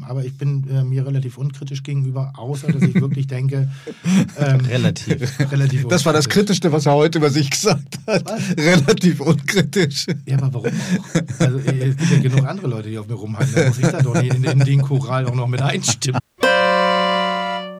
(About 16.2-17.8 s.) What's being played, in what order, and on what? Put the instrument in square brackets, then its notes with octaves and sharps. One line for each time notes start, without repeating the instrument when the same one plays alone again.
[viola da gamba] F#3 D5 [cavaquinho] C5 [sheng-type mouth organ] F5 B5 E6